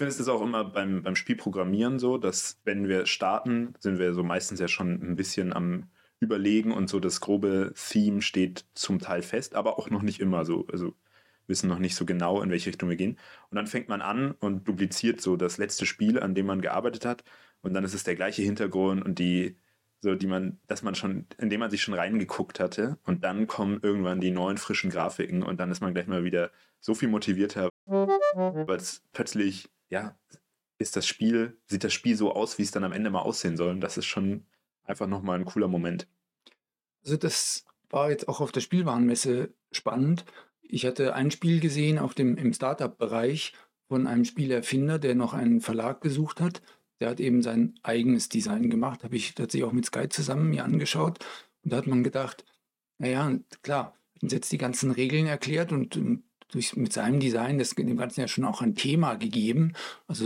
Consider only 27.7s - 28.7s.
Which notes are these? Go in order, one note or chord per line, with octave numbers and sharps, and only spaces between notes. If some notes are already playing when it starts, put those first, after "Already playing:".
G3
G4
D5
F#3
D#3